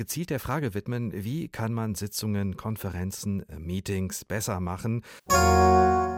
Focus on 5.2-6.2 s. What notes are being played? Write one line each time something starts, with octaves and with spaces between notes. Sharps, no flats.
E2 F#3 A#3 F4 F#4 C#5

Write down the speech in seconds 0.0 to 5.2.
gezielt der Frage widmen, wie kann man Sitzungen, Konferenzen, Meetings besser machen?